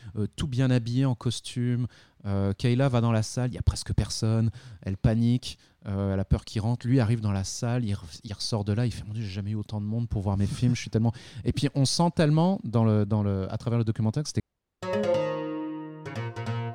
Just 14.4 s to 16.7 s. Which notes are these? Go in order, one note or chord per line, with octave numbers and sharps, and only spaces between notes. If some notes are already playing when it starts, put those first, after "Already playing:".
F#3
G#3
F3
D#3
C#3
A#2
A#2
A#2